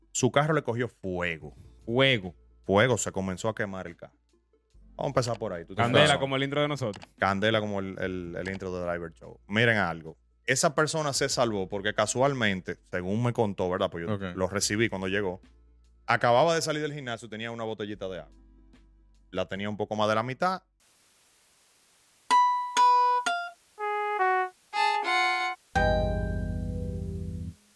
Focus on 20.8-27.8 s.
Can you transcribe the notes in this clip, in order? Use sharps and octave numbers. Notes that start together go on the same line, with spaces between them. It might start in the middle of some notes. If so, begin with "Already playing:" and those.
B5
B4
F5
G#4
F#4
G#4 A5
F4 F#5
G#1 E2 G2 B2 G#3 G4 B4 G5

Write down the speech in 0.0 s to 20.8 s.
Su carro le cogió fuego. Fuego. Fuego, se comenzó a quemar el carro. Vamos a empezar por ahí. tú Candela como el intro de nosotros. Candela como el, el- el intro de Driver Show. Miren algo. Esa persona se salvó porque casualmente, según me contó, ¿verdad? Pues yo lo recibí cuando llegó. Acababa de salir del gimnasio, tenía una botellita de agua. La tenía un poco más de la mitad